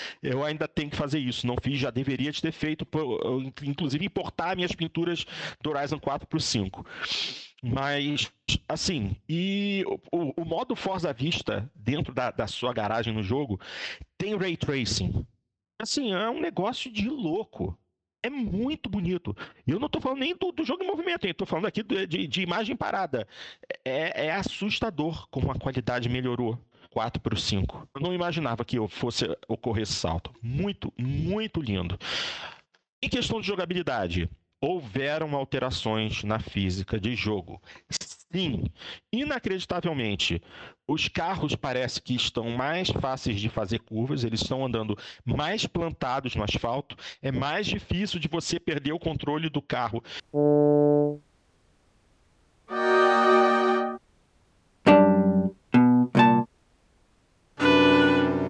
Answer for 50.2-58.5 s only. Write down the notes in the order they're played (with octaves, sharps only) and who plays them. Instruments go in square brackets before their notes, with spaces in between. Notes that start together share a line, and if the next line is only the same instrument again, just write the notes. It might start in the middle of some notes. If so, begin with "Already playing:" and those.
[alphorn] D3
[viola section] A#3 F#4 D5 D#5 G5
[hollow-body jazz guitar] F#2 G3 D4
B2
C2 A#2 A5
[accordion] F#2 C3 G3 [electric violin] D4 [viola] B4